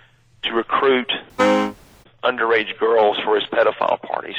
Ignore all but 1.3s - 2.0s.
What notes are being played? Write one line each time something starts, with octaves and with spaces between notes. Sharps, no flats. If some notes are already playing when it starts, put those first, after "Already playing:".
G#2 C4